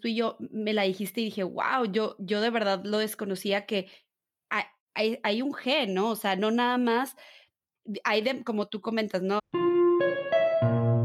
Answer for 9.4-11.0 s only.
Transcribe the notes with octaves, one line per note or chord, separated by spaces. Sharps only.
F4
C#5
E5
A#2